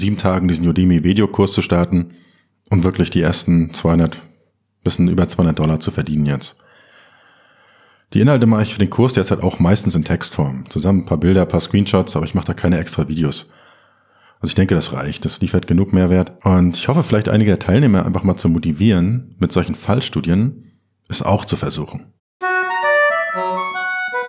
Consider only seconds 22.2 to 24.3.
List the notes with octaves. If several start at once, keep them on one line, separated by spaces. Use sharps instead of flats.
F#4
A#5
D5
E5
F#3
C#6
F#5
B4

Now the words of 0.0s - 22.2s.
sieben Tagen diesen Udemy-Videokurs zu starten und wirklich die ersten 200, bisschen über 200 Dollar zu verdienen jetzt. Die Inhalte mache ich für den Kurs derzeit auch meistens in Textform. Zusammen ein paar Bilder, ein paar Screenshots, aber ich mache da keine extra Videos. Also ich denke, das reicht. Das liefert genug Mehrwert. Und ich hoffe, vielleicht einige der Teilnehmer einfach mal zu motivieren, mit solchen Fallstudien es auch zu versuchen.